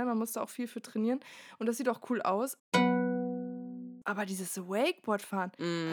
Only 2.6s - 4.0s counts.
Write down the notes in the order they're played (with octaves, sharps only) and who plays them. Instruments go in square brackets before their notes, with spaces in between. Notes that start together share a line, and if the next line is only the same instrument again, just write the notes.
[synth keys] F#3 B3 [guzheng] B4 F#5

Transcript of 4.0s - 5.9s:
Aber dieses Wakeboard-Fahren, Mhm.